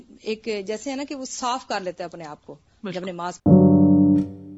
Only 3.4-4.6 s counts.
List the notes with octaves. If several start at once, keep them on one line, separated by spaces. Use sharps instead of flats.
G2 D3 F#3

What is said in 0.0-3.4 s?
ایک جیسے ہے نا کہ وہ صاف کر لیتا ہے اپنے آپ کو جب نماز